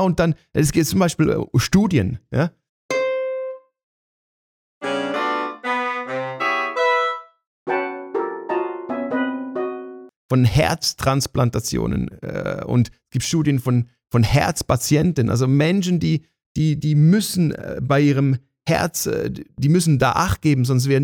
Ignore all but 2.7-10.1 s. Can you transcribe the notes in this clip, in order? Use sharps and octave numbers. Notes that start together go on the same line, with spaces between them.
C5
C#3 G3 B3 C#4 D4
A3 B3 D4 F4 F#4 D5
B3
C3
B3 E4 G4 G#4 C#5 E5
B4 E5
C#4 F#4 B4 F#5 G5 A5
F4 G4 A4 A#4
F4 F#4 D#5 A5 A#5
B3 C#4 E5 G#5
C4 B4 D#5
F#4 D#5